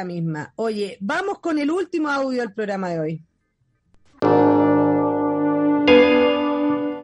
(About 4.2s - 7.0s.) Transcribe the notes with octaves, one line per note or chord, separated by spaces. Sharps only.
G#1 G#2 D4
B3 F5 G#5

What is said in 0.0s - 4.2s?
misma. Oye, vamos con el último audio del programa de hoy.